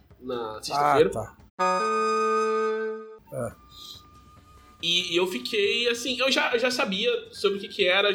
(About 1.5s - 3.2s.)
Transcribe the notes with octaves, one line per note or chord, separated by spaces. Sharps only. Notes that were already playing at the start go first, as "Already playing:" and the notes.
F#3 D#6
A3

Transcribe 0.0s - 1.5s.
na Ah, sexta-feira. tá.